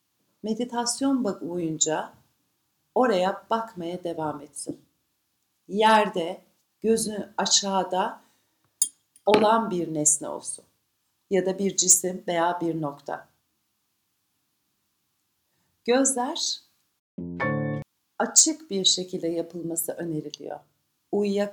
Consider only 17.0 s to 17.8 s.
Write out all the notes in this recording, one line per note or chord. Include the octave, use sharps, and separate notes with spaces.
F2
A2 D3 C5 C#6 A6 C#7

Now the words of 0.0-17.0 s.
meditasyon boyunca oraya bakmaya devam etsin. Yerde, gözü aşağıda olan bir nesne olsun. Ya da bir cisim veya bir nokta. Gözler